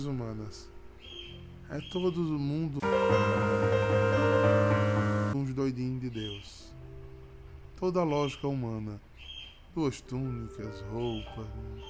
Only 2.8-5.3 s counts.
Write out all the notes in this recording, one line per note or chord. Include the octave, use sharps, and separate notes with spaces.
G3 A#4
C5
A#4
G#2 C5
A#4
G#2 C5
A#4
C5
G#2 A#4
C5
A#4
G#2 C5
A#4
D4 C5
A#4
C5
G#2 D5
G#2
G#2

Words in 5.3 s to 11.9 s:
uns doidinhos de Deus. Toda a lógica humana. Duas túnicas, roupas,